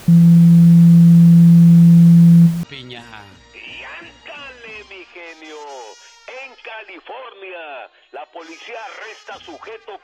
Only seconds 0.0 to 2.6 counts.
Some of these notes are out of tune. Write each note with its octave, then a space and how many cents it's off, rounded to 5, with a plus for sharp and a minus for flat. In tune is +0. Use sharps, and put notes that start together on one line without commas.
E3 +45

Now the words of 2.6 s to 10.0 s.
Piña. Y ándale, mi genio. En California, la policía arresta sujeto